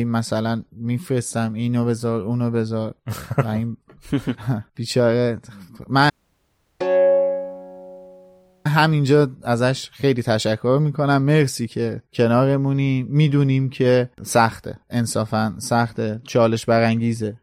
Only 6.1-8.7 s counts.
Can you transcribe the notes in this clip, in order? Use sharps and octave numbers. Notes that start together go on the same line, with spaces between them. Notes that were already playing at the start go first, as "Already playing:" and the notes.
F#3 C#4 C#5 A5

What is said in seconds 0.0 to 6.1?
مثلا میفرستم اینو بذار اونو بذار. و این بیچاره. من